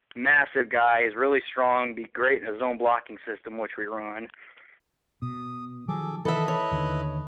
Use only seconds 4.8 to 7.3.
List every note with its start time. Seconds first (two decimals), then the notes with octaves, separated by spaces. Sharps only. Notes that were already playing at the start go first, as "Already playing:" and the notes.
5.22 B2 D#6
5.88 D#3 F3 F#3 G#4 A4 D6
6.25 D#3 E3 E4 A4 B4 D#5 E5
6.48 C#5
6.71 D#2 D3 D#3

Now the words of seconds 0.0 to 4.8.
massive guy, is really strong, be great in a zone blocking system which we run.